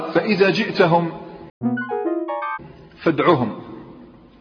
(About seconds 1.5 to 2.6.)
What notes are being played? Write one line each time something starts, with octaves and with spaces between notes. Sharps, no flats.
B2 A#3 B3
C6 F#6
G#4 A#4 F#5 G#5
E4 F4 D#5
D5 G#5 A#5 C#6
A5 C6 D6 D#6 G6 C#7